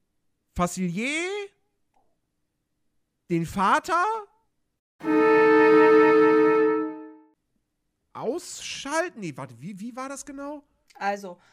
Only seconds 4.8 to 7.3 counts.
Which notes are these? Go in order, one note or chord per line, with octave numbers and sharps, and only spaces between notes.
D#4 A4